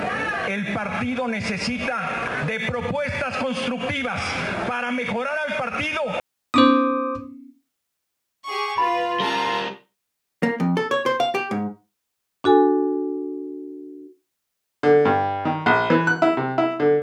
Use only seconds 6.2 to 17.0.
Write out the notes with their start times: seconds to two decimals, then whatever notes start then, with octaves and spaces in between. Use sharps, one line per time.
6.54 B3 C#4 D#4 C5 D6 D#6
8.47 G4 G#4 C#6
8.78 F4 B4 B5
9.20 G3 A#4 A5 A#5
10.43 A#3
10.60 F2
10.77 A4
10.91 C#5
11.06 C5
11.20 F5
11.35 G4
11.51 G#2
12.44 D4 F#4 A4 G#5
14.83 D3
15.05 G2
15.45 D#3
15.66 A#1
15.90 E3
16.07 F#6
16.22 E4
16.37 C3
16.58 E4
16.80 D3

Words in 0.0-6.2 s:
el partido necesita de propuestas constructivas para mejorar al partido